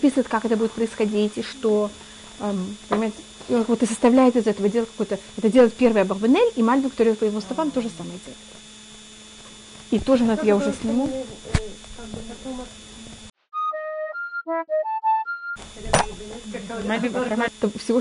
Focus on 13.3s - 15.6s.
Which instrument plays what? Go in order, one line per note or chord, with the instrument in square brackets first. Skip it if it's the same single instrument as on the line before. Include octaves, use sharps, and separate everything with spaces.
[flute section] D#6
D#5
F6
E4
D#5
A5
A5
F6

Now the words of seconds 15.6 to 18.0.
Всего,